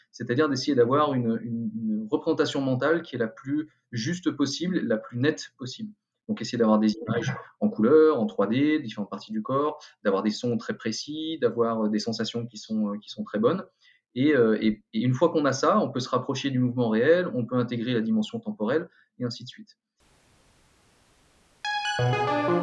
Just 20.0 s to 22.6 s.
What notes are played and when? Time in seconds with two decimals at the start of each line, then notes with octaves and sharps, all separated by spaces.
21.65 G#5
21.85 F#6
21.99 B2
22.13 G#4
22.27 D4
22.48 F3